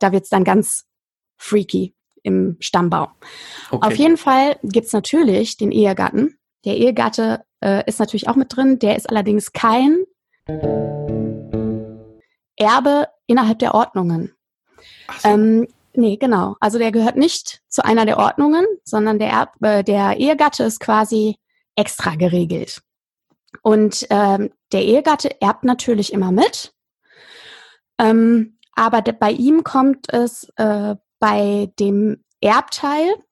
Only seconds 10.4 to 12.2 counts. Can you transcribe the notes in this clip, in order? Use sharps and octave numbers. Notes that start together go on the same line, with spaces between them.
D#3
A2 D3
A2
A2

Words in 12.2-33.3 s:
Erbe innerhalb der Ordnungen. Ach so. ähm, nee, genau. Also der gehört nicht zu einer der Ordnungen, sondern der, Erb, äh, der Ehegatte ist quasi extra geregelt. Und ähm, der Ehegatte erbt natürlich immer mit. Ähm, aber bei ihm kommt es äh, bei dem Erbteil